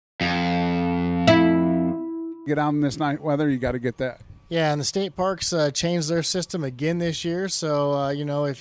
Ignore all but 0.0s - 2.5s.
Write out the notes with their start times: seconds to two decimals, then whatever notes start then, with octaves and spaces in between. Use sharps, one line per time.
0.21 F2
1.27 E4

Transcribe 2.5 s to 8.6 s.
get out in this night weather, you got to get that. Yeah, and the state parks uh, changed their system again this year. So uh, you know, if